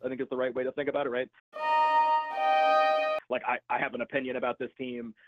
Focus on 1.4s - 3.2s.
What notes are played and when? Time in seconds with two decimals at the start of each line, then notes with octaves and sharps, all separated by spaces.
1.56 D#5 A#5
2.34 D#5 G5